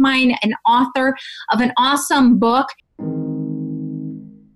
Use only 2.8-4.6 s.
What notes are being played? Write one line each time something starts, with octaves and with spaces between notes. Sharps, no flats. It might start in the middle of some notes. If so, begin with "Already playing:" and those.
D#3 E3 G#3 C4 D#4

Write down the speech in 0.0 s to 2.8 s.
mine, an author of an awesome book